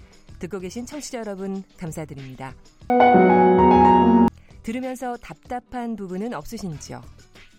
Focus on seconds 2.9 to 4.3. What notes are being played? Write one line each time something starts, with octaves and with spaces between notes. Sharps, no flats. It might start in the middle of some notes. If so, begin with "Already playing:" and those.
Already playing: B3 F#5
F#5
F#3
G#5
E2 A#5
G#5
A#5
A#3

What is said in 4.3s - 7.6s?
들으면서 답답한 부분은 없으신지요?